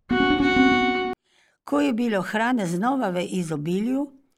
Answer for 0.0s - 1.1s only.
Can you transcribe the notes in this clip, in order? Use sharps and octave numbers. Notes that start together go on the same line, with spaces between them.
B3 F#4
C#4
D4
C#4 F#4
C4
B3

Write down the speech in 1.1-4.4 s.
Ko je bilo hrane znova v izobilju,